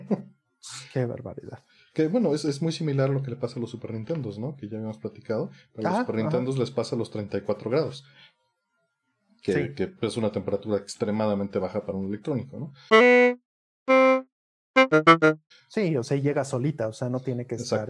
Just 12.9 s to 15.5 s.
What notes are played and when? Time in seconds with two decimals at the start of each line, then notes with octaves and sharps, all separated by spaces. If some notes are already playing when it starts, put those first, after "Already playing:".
12.92 A3
13.01 B3
13.89 C4
14.77 C4
14.92 D#3
15.07 E3
15.22 D#3